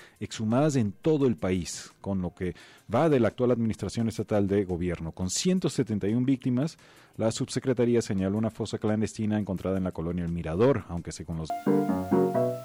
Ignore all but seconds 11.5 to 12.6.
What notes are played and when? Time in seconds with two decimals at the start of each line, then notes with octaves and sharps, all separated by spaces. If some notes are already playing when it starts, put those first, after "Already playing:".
Already playing: F5
11.66 D3 G3 A#3
11.88 F#2
12.11 C#3 F#3 A#3
12.34 B2 E5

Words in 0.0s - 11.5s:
exhumadas en todo el país, con lo que va de la actual administración estatal de gobierno. Con 171 víctimas, la subsecretaría señaló una fosa clandestina encontrada en la colonia El Mirador, aunque según los